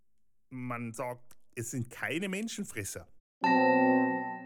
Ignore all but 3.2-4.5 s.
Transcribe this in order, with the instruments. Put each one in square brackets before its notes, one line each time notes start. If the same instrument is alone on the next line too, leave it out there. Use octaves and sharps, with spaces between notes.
[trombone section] B2 F#3 C4 [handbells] A5 A#6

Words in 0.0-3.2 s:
man sagt, es sind keine Menschenfresser.